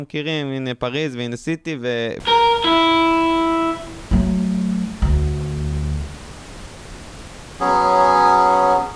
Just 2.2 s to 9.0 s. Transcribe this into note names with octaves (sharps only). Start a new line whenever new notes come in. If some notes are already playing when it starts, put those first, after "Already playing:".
A#4
E4
F#3 A3
D2
F#3 B3 C#4 G#4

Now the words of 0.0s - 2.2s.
מכירים, הנה פריז והנה סיטי, ו-